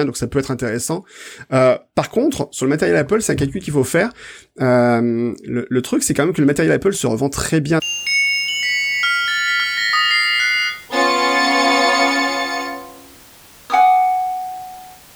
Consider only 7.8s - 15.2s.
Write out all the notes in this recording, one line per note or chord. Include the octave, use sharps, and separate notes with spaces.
F7
C#7
F#7
B6
F6
A6
B6
F6
A#6
D#6
C7
F#6
B3 C#4 F4 A6 C#7
F#5 G#5 D6 D#6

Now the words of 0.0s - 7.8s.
donc ça peut être intéressant. Euh, par contre, sur le matériel Apple, c'est un calcul qu'il faut faire. Euh, le, le, truc, c'est quand même que le matériel Apple se revend très bien